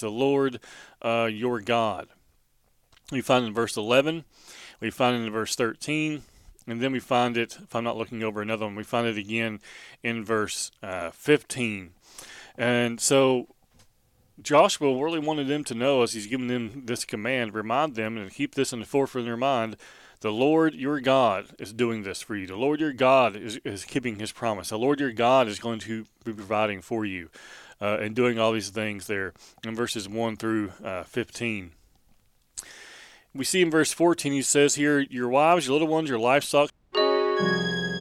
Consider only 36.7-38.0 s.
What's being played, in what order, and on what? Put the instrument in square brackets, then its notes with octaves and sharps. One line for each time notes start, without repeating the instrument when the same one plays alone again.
[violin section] C#4 [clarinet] F#4 [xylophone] G#4 D#5 [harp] G#5 A#5
[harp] C2 F3 A#6 [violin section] G#6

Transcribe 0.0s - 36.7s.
the Lord uh, your God. We find it in verse 11, we find it in verse 13, and then we find it, if I'm not looking over another one, we find it again in verse uh, 15. And so Joshua really wanted them to know as he's giving them this command, remind them and keep this in the forefront of their mind. The Lord your God is doing this for you. The Lord your God is, is keeping his promise. The Lord your God is going to be providing for you uh, and doing all these things there in verses 1 through uh, 15 we see in verse 14, he says here, Your wives, your little ones, your livestock